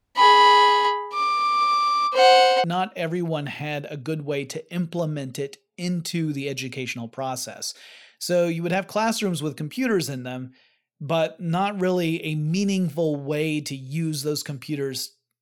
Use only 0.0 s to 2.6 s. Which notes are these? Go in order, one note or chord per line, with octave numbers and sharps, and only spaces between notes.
G#4 B5
D6
C5 F#5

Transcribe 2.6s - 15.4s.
not everyone had a good way to implement it into the educational process. So you would have classrooms with computers in them, but not really a meaningful way to use those computers